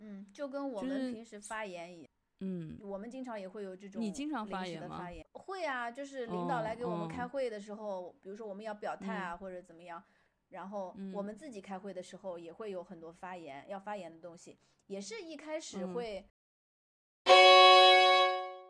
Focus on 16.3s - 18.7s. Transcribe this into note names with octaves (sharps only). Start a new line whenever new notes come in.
F#4 C#5